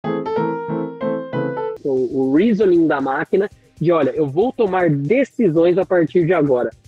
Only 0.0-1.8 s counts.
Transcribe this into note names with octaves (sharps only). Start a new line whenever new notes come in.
E3 A3 C4 G#4
A4
E3 A3 C4 A#4
E3 A3 C4
E3 A3 C4 C5
C#3 E3 A3 C4 B4
A4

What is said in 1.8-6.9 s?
Que é o, o reasoning da máquina de, olha, eu vou tomar decisões a partir de agora.